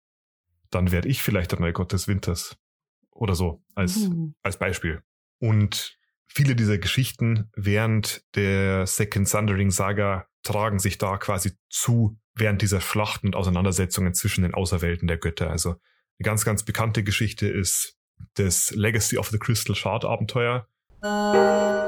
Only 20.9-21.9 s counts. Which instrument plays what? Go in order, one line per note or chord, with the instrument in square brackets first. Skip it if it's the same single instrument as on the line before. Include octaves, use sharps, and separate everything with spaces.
[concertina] G#3 F#6
[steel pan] G4 A#4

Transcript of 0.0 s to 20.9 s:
dann werde ich vielleicht der neue Gott des Winters. Oder so, als, uh. als Beispiel. Und viele dieser Geschichten während der Second Thundering Saga tragen sich da quasi zu während dieser Schlachten und Auseinandersetzungen zwischen den Auserwählten der Götter. Also eine ganz, ganz bekannte Geschichte ist das Legacy of the Crystal Shard Abenteuer,